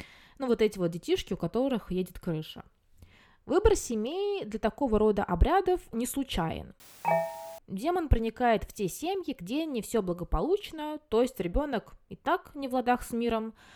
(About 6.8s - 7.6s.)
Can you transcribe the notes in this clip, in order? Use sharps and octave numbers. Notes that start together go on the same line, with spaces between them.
E5 G#5 A#5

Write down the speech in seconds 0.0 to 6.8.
Ну, вот эти вот детишки, у которых едет крыша. Выбор семей для такого рода обрядов не случайен.